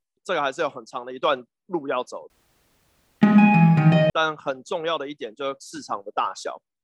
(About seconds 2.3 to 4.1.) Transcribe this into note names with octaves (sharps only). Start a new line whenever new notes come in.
G#3
G#5
E3
D#3
D#5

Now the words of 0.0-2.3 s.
这个还是有很长的一段路要走。